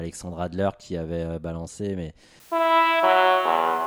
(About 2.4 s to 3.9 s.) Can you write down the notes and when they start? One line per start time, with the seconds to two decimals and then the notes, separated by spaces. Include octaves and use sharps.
2.53 E4
3.03 F#3
3.45 E2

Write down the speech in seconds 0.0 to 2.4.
Alexandre Adler qui avait euh, balancé, mais